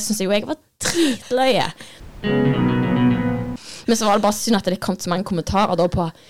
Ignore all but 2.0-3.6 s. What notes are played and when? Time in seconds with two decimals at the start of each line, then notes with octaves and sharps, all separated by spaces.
2.24 C#3 F#3 G#3 B3
2.45 C#3
2.53 B2 D#3 F#3 B3
2.68 B2
2.82 A#2 C#3 F#3 B3
2.96 B2
3.11 A#2 F3 B3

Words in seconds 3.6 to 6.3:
Men så var det bare synd at det kom så mange kommentarer da på